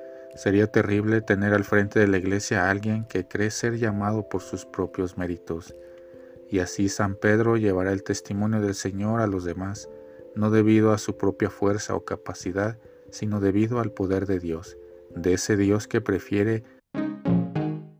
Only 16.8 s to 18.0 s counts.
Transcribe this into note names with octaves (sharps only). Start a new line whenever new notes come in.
C#3 G#3 D#4
A#2 F3 G#3 C#4
D#3 G#3 D#4 F#4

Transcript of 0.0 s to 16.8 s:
Sería terrible tener al frente de la iglesia a alguien que cree ser llamado por sus propios méritos. Y así San Pedro llevará el testimonio del Señor a los demás, no debido a su propia fuerza o capacidad, sino debido al poder de Dios, de ese Dios que prefiere